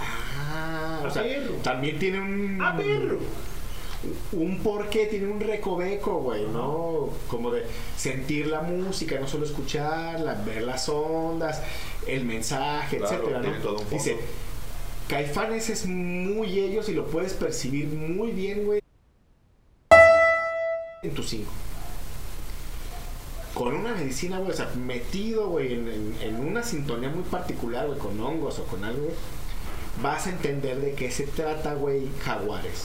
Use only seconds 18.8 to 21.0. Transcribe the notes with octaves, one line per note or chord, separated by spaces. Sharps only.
E5